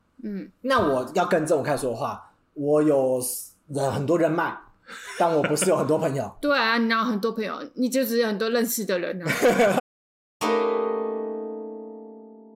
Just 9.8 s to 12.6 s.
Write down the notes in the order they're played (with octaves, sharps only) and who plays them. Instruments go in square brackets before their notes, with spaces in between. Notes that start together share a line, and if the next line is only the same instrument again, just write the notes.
[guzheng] A3 A#3 C#4 D#4 G4 B4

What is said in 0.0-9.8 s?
嗯，那我要跟这种开始说的话，我有人很多人脉，但我不是有很多朋友。对啊，你哪有很多朋友，你就只有很多认识的人啊，